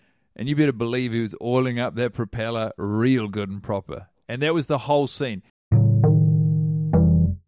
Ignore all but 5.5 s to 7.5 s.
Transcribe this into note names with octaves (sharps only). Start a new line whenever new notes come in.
A2 C#3 F#3
D#3
F1 E3 G3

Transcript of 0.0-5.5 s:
and you better believe he was oiling up that propeller real good and proper. And that was the whole scene.